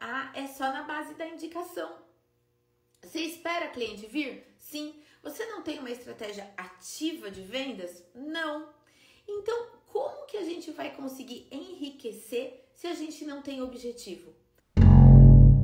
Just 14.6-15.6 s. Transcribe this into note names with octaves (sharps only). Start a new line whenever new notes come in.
F1 G2